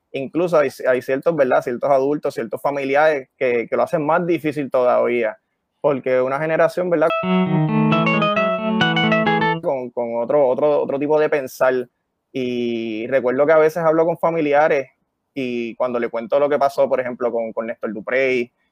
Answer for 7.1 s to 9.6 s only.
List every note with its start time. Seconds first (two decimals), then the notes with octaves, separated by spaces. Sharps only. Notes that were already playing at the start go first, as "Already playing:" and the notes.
Already playing: E5
7.23 F#3
7.46 D#3
7.69 A3
7.92 E3 E5
8.06 C#5
8.13 G#3
8.22 D#5
8.36 F#3 E5
8.58 A3
8.81 E3 F#5
8.96 F#5
9.03 A3
9.12 E5
9.26 E3 G#4
9.41 A4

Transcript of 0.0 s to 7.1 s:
incluso hay, ciertos, ¿verdad? Ciertos adultos, ciertos familiares que, que, lo hacen más difícil todavía, porque una generación, ¿verdad?